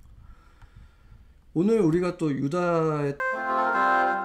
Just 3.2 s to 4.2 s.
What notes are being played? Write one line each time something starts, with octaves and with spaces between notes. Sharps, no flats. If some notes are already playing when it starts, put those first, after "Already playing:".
Already playing: C5
A3 C4 F4
G4
A4
A#4
G3 C4 F4 C5
C5